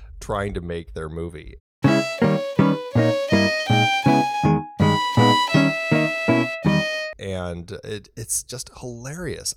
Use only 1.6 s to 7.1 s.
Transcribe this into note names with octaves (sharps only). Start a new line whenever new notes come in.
C#3 G#3 C#4 E4 E5
D#3 G3 A#3 C#5
D#3 G3 C#4 B4
A#2 A#3 D#4 C#5
G2 G3 A#3 E4 D#5
A#2 G#3 D#4 G5
C#3 G#3 B3 E4 G#5
E2 D#3 G#3
G2 D#3 G#3 B5
A#2 G#3 B3 D#4 B5
D#3 G3 C#4 E5
D#3 A#3 D#4
B2 A#3 C#4 E4
E2 D#3 G3 D#5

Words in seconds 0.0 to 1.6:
trying to make their movie